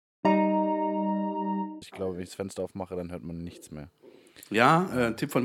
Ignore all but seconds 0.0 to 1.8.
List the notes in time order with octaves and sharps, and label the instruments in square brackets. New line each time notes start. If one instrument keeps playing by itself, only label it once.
[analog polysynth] G3 A#5 [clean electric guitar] D#4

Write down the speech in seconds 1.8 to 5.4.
ich glaube, wenn ich das Fenster aufmache, dann hört man nichts mehr. Ja, äh, Tipp von